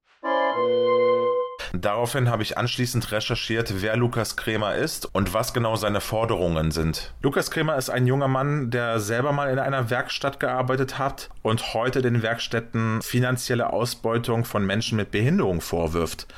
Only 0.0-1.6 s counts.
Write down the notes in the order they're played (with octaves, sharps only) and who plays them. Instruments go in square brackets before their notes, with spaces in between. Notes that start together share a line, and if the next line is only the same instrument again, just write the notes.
[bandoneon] C#4 E4 D5 [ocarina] C5 [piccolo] C6
[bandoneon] A#2 [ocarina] B4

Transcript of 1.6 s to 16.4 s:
Daraufhin habe ich anschließend recherchiert, wer Lukas Krämer ist und was genau seine Forderungen sind. Lukas Krämer ist ein junger Mann, der selber mal in einer Werkstatt gearbeitet hat und heute den Werkstätten finanzielle Ausbeutung von Menschen mit Behinderung vorwirft.